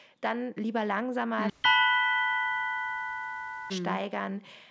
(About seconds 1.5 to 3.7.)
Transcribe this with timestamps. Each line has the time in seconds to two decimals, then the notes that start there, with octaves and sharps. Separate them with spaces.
1.64 A5 B5 F#6 B6 G7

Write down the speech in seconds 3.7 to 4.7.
steigern.